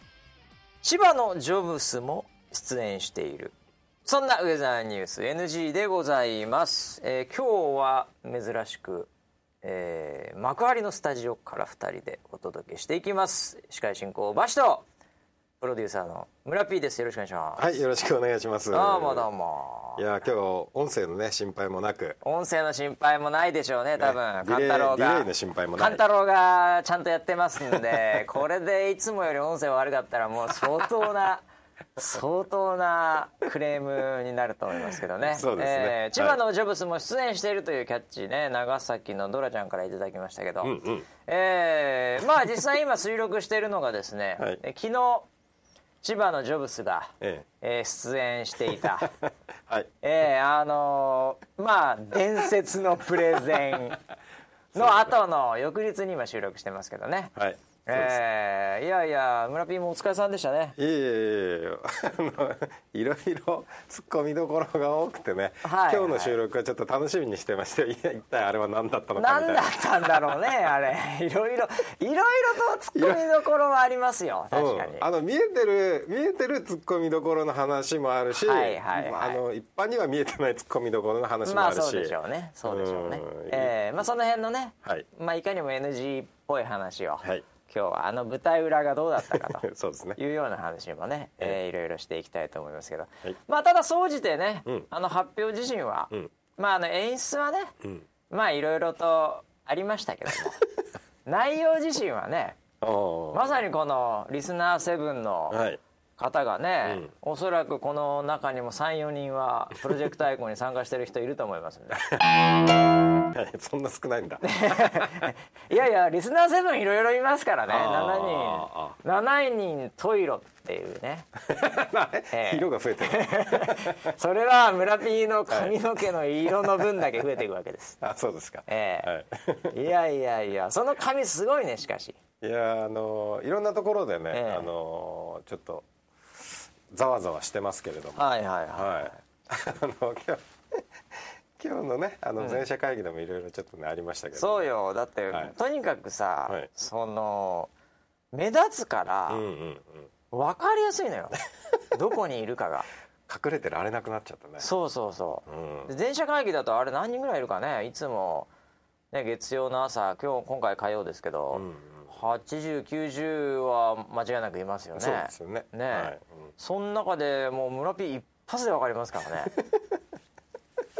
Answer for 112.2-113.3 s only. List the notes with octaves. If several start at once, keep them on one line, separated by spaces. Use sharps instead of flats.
E2 G#5
E4 F5